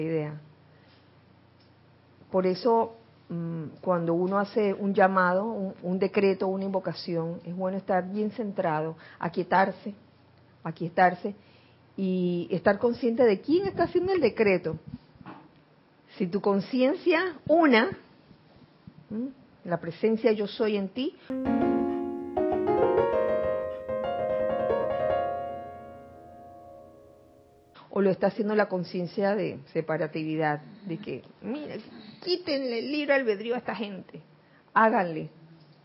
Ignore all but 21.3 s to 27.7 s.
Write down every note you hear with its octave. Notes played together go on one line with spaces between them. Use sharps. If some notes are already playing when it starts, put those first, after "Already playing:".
Already playing: C4
A#3 C#4
C#4 F4
D#4 F#4
D#4 F#4
F4 G#4
C5
F#4 A#4
A#4 C#5
C5 D#5
C5 D#5
C5 D#5
C5 D#5
C#5 F5
C5 D#5
C5 D#5
C5 D#5
C#5 F5
C5 D#5
A#4 C#5
C5 D#5
C#5 F5
C5 D#5
C#5 F5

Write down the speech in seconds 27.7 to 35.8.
o lo está haciendo la conciencia de separatividad, de que, mira, quítenle el libro albedrío a esta gente, háganle,